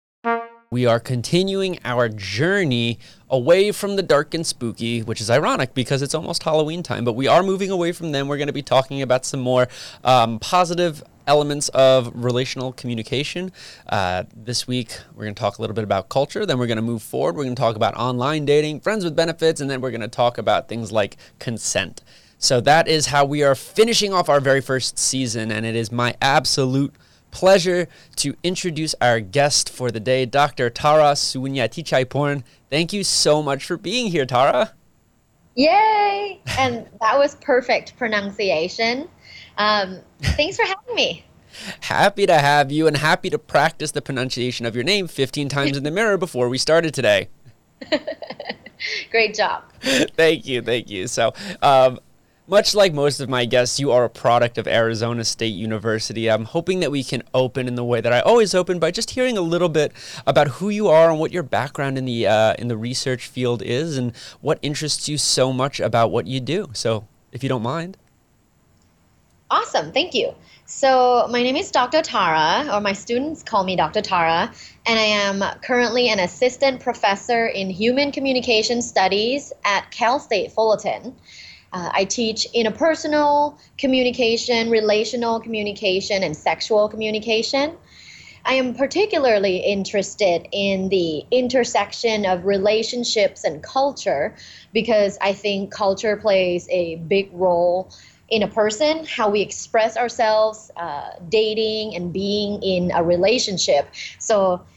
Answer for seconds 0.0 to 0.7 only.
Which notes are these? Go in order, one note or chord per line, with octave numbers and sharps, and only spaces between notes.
A#3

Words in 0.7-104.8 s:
we are continuing our journey away from the dark and spooky, which is ironic because it's almost Halloween time. But we are moving away from them. We're going to be talking about some more um, positive elements of relational communication. Uh, this week, we're going to talk a little bit about culture. Then we're going to move forward. We're going to talk about online dating, friends with benefits, and then we're going to talk about things like consent. So that is how we are finishing off our very first season, and it is my absolute pleasure to introduce our guest for the day, Dr. Tara Sunyatichaiporn. Thank you so much for being here, Tara. Yay! And that was perfect pronunciation. Um, thanks for having me. Happy to have you and happy to practice the pronunciation of your name 15 times in the mirror before we started today. Great job. thank you. Thank you. So, um, much like most of my guests, you are a product of Arizona State University. I'm hoping that we can open in the way that I always open by just hearing a little bit about who you are and what your background in the uh, in the research field is, and what interests you so much about what you do. So, if you don't mind. Awesome, thank you. So, my name is Dr. Tara, or my students call me Dr. Tara, and I am currently an assistant professor in human communication studies at Cal State Fullerton. Uh, I teach interpersonal communication, relational communication, and sexual communication. I am particularly interested in the intersection of relationships and culture because I think culture plays a big role in a person, how we express ourselves, uh, dating, and being in a relationship. So